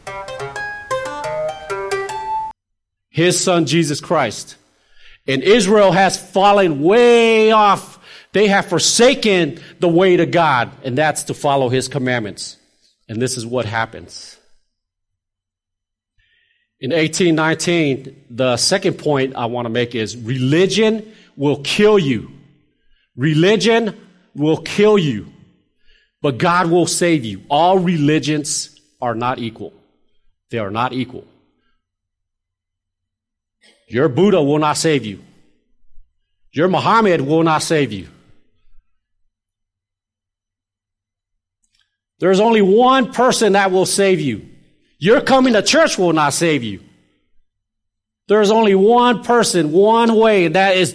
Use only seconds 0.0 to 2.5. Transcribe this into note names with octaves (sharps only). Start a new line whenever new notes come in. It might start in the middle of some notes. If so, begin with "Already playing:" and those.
G3
C5
C#3
G#5
C5
D4
D#3
G5
G3
G4
A5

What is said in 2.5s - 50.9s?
His son, Jesus Christ. And Israel has fallen way off. They have forsaken the way to God, and that's to follow His commandments. And this is what happens. In 1819, the second point I want to make is religion will kill you. Religion will kill you, but God will save you. All religions are not equal. They are not equal. Your Buddha will not save you. Your Muhammad will not save you. There's only one person that will save you. Your coming to church will not save you. There's only one person, one way, and that is